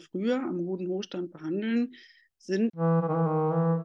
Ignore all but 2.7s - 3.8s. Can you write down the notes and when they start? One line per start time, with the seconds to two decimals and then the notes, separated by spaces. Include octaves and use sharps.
2.76 E3
3.01 E3
3.08 D#3
3.16 E3
3.27 D#3
3.53 E3